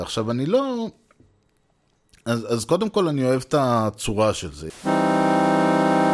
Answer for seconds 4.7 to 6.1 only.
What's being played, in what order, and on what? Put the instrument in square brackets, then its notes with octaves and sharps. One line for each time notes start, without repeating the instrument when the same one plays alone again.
[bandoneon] E3 G3 C4 D#4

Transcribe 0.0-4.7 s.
עכשיו, אני לא... אז, אז קודם כל אני אוהב את הצורה של זה.